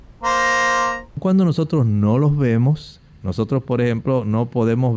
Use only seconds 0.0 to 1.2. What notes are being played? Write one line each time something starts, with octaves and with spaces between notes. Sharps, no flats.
A#3 C5 A#5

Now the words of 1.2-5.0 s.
cuando nosotros no los vemos, nosotros por ejemplo no podemos